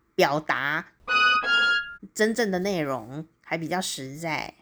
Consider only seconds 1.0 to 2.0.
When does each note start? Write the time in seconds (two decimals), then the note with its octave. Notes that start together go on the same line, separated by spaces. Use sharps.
1.10 D#6 F#6
1.44 F6 G#6